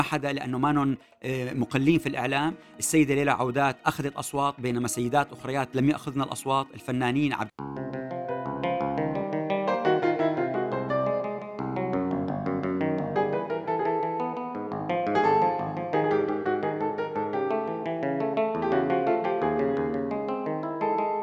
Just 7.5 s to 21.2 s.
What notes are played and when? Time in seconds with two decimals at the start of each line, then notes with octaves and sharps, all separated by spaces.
7.59 C#2
7.77 C3
7.93 C3
8.11 F3
8.28 C3 B4
8.46 C#2
8.64 F3
8.81 C#2
8.98 D#3
9.15 G3
9.33 D#3
9.50 G3
9.68 A#3 C5
9.85 D#3 F#4
10.02 D#3 F4
10.19 D#3 E4
10.37 C3 F4
10.54 G#3 F#4
10.72 C2 C5
10.89 C3 D5
11.06 G#3
11.24 G#3
11.42 G#3
11.59 C2
11.76 F#3
11.93 F#2
12.11 G1
12.28 G1
12.46 F#2
12.63 F#2
12.81 D#3
12.98 G1
13.16 G3 G#4
13.33 E3 B4
13.50 E3 A#4
13.67 E3 A4
13.79 G#4
13.85 E3 A4
14.03 E3
14.20 B3
14.37 B3
14.55 G#2
14.72 G#1
14.89 F3
15.07 G#2
15.15 G#4
15.24 G#1 A4
15.42 F3
15.59 G#1
15.77 F3
15.93 D#3 G#4
16.04 G#4
16.11 G#2 G4
16.28 G#2 G4
16.46 G#2 F#4
16.63 D#3 G#4
16.81 G#2 A4
16.98 D#3 A#4
17.15 G#2 A4
17.33 C#3 G4
17.51 A3
17.68 E3
17.86 E3
18.03 C#3
18.20 A3
18.37 A3
18.55 E2
18.62 G4
18.72 C#3 F#4
18.90 F3 F#4
19.07 A3 F4
19.24 F3 G4
19.42 D#2 G#4
19.59 C#3
19.77 D#2
19.94 C#3
20.11 G#3
20.29 C4
20.46 D#3
20.63 E4
20.81 G#3 A4
20.98 G#3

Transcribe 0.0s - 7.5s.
حدا لأنه مانن آه، مقلين في الإعلام. السيدة ليلى عودات أخذت أصوات بينما سيدات أخريات لم يأخذن الأصوات. الفنانين عبد